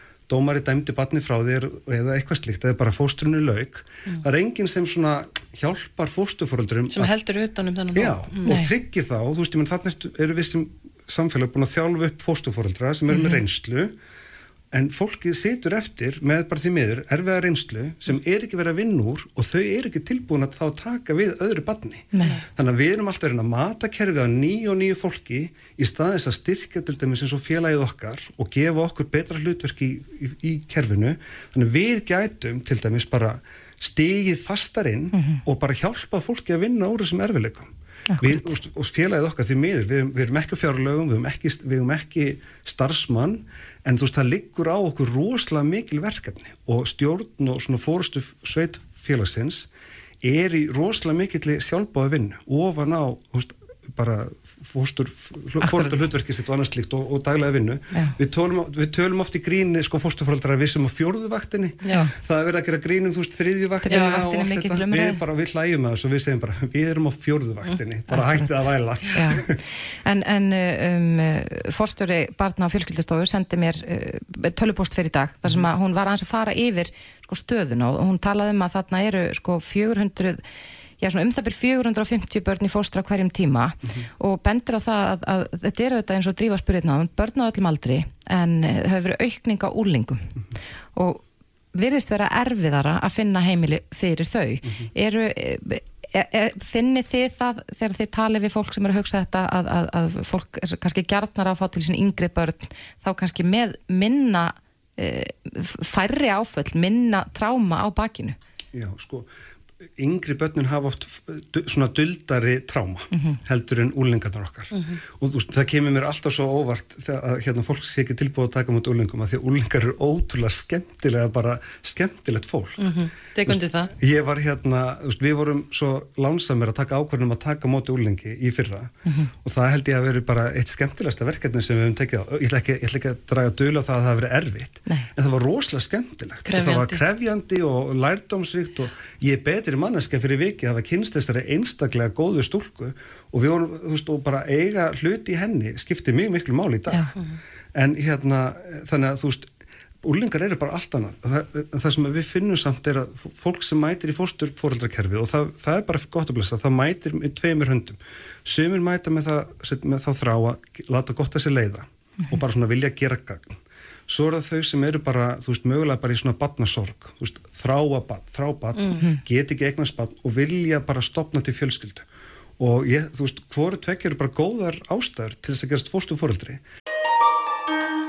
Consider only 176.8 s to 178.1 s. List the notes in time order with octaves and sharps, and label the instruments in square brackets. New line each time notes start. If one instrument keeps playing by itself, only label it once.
[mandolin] D#5
A#5
D6
A5
D#4
G6